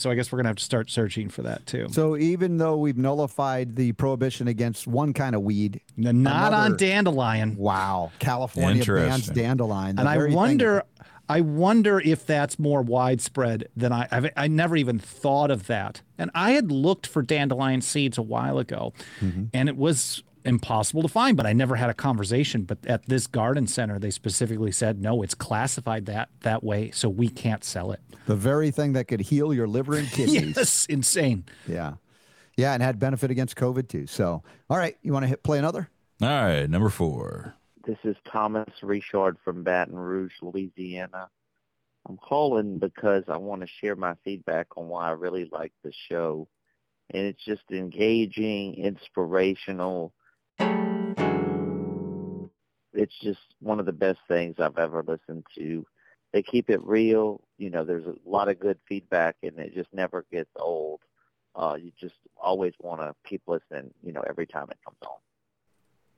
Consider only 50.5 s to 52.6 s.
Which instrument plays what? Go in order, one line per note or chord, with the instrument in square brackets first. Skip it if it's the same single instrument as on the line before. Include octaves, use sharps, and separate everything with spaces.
[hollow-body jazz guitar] F#3 G3 A3 G#4 C#5 B5
F#2 D3 E3 G#3 F#4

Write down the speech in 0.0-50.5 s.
So I guess we're gonna have to start searching for that too. So even though we've nullified the prohibition against one kind of weed, Not on dandelion. wow, California bans dandelion. the and I very thing- wonder, I wonder if that's more widespread than I. I've, I never even thought of that. And I had looked for dandelion seeds a while ago, Mm-hmm. and it was impossible to find. But I never had a conversation. But at this garden center, they specifically said no, it's classified that that way, so we can't sell it. the very thing that could heal your liver and kidneys. Yes, insane. Yeah. Yeah, and had benefit against COVID too. So, all right, you want to hit play another? All right. Number four. This is Thomas Richard from Baton Rouge, Louisiana. I'm calling because I want to share my feedback on why I really like the show. And it's just engaging, inspirational.